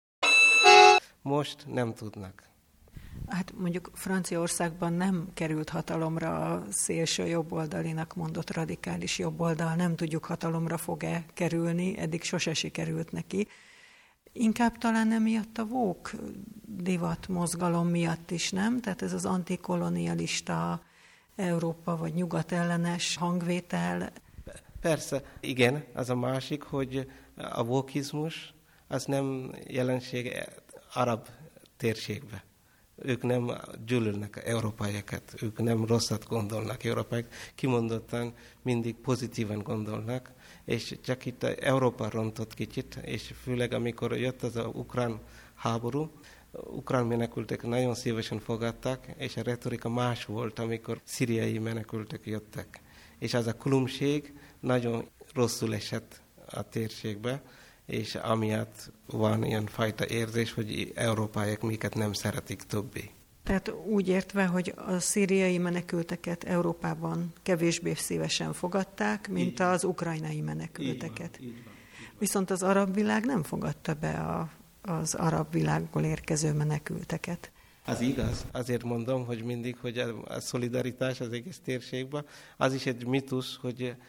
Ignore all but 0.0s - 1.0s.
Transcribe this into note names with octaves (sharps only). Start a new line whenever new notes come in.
E6
F#4 G#4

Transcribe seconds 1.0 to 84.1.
Most nem tudnak. Hát mondjuk Franciaországban nem került hatalomra a szélső jobboldalinak mondott radikális jobboldal, nem tudjuk hatalomra fog-e kerülni, eddig sose sikerült neki. Inkább talán emiatt a vók divat mozgalom miatt is, nem? Tehát ez az antikolonialista Európa vagy nyugat ellenes hangvétel. Persze, igen, az a másik, hogy a vokizmus az nem jelenség arab térségbe. Ők nem gyűlölnek európaiakat, ők nem rosszat gondolnak európaiak, kimondottan mindig pozitívan gondolnak, és csak itt Európa rontott kicsit, és főleg amikor jött az a ukrán háború, ukrán menekültek nagyon szívesen fogadták, és a retorika más volt, amikor szíriai menekültek jöttek. És az a különbség nagyon rosszul esett a térségbe, és amiatt van ilyen fajta érzés, hogy európaiak miket nem szeretik többé. Tehát úgy értve, hogy a szíriai menekülteket Európában kevésbé szívesen fogadták, mint az ukrajnai menekülteket. Így van, így van, így van. Viszont az arab világ nem fogadta be a az arab világból érkező menekülteket. Az igaz. Azért mondom, hogy mindig, hogy a szolidaritás az egész térségben, az is egy mitusz, hogy